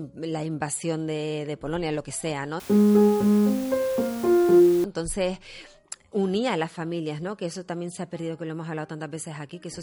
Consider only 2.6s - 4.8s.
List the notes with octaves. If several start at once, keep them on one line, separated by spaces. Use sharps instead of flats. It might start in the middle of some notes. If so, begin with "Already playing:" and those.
G#3
G#4
G#3
C4
C5
A#3
F4
F3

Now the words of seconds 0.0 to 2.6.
la invasión de, de Polonia, lo que sea, ¿no?